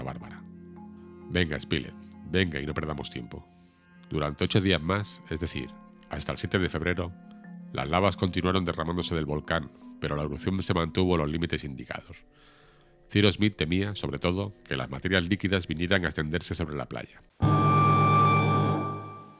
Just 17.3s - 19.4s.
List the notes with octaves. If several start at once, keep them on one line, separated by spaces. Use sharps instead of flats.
G#2 D3 D#3 D6